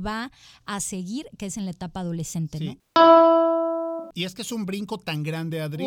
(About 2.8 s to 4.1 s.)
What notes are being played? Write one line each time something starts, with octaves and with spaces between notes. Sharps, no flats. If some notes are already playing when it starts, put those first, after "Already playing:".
E4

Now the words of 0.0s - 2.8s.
va a seguir, que es en la etapa adolescente, Sí, ¿no?